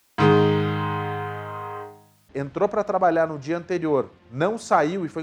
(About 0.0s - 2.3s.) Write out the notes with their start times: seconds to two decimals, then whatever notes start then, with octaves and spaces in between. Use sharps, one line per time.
0.18 G#2 D#3 G#3